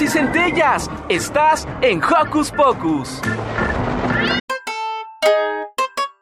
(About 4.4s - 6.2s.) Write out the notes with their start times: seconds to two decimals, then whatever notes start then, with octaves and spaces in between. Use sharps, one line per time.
4.50 C5
4.67 A4
5.22 D#4 G#4
5.78 C5
5.97 C#5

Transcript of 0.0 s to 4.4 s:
y centellas. Estás en Hocus Pocus.